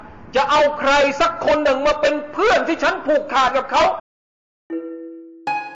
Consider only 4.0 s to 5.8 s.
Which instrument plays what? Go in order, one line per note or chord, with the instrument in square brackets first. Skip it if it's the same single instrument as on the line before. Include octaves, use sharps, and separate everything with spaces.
[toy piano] E4 B4
[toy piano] C5 A5 [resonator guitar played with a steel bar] G#5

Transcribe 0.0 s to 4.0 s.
จะเอาใครสักคนหนึ่งมาเป็นเพื่อนที่ฉันผูกขาดกับเขา